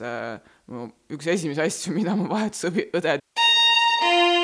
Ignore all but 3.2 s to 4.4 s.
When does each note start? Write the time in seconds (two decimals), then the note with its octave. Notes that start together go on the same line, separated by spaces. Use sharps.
3.36 A#5
4.01 F4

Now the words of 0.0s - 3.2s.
äh, üks esimesi asju, mida mu vahetusõde